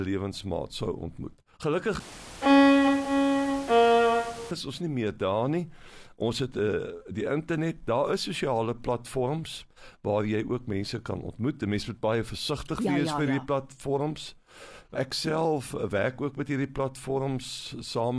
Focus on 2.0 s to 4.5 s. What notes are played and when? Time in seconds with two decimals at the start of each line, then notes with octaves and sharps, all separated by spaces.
2.43 C#4
3.05 C#4
3.69 A#3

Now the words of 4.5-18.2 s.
is ons nie meer daar nie. Ons het uh, die internet, daar is sosiale platforms waar jy ook mense kan ontmoet. Mense moet baie versigtig ja, wees ja, vir ja. die platforms. Ek self werk ook met hierdie platforms saam